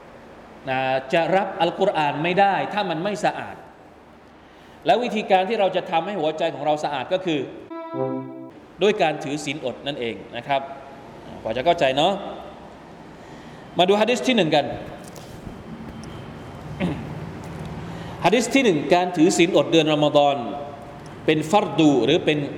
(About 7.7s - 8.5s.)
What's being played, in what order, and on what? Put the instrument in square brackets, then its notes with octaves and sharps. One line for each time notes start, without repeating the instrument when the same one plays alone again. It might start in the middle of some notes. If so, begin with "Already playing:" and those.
Already playing: [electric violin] E4
[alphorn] C3